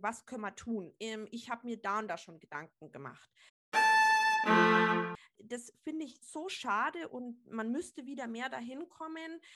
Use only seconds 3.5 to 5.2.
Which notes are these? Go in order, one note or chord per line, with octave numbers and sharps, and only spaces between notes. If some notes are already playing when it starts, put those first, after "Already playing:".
A5
F3 A3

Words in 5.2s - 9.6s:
Das finde ich so schade und man müsste wieder mehr dahin kommen,